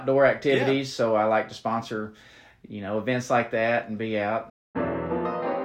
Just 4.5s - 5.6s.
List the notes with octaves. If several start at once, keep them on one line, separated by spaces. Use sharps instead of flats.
B1 E2 E3 F#3 D5 E5
E3 F3 A#3 B3
D#5 A#5 C6 D#6 E6
C4 D#4 G4 B4 C#5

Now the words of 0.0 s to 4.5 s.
outdoor activities. So I like to sponsor, you know, events like that and be out.